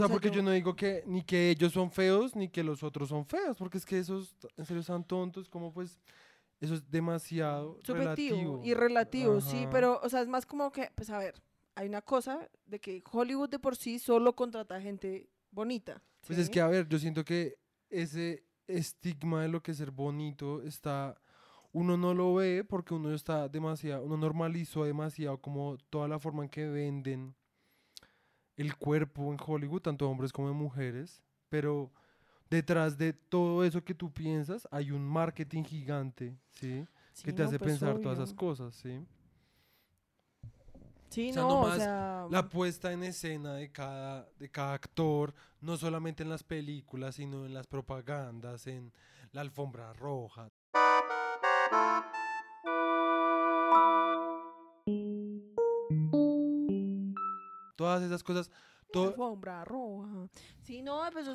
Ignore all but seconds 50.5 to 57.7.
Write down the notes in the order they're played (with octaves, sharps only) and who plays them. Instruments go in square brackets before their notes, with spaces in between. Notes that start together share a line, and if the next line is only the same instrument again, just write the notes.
[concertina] D#4 B4 D5 F#5 B5
A#4 F#5
G4 C5 C#5 F#5 A#5
A3 E4 F4 A4
A5
[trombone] E4 [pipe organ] B4 D6
[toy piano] B5 E6
[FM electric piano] G#3
A#4
D#3
D4
G3
E6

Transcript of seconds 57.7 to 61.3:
todas esas cosas, la alfombra roja. Sí, no, pues, o